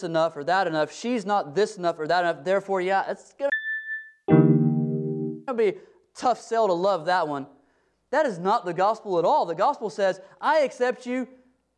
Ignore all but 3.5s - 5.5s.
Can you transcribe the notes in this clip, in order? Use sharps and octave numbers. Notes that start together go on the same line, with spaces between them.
A6
D3 E3 A#3 D#4 G4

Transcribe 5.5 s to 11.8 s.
to be tough sell to love that one. That is not the gospel at all. The gospel says, I accept you